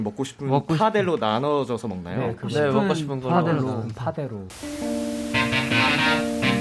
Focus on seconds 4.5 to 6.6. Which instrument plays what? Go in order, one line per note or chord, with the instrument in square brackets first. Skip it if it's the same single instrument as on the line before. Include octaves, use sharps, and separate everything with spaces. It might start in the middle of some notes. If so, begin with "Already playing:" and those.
[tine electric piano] D4
D#4
A#3 D4
[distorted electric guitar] C3 [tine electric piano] A#3 D4
[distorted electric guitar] C3
[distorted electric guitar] A#2 [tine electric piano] C4 D#4
[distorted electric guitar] C3
D3
D#3
[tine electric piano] A#3 D4
[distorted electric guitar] C3 [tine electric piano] G3 A#3